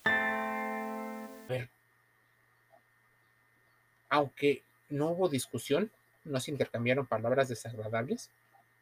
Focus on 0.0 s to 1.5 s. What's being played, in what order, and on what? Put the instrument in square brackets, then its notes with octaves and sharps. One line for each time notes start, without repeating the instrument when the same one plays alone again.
[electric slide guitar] A3 C4 [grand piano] A6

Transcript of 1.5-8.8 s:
ver, aunque no hubo discusión, no se intercambiaron palabras desagradables,